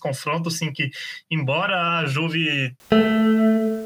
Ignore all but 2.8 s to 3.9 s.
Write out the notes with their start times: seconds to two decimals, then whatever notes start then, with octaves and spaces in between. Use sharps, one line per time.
2.92 A3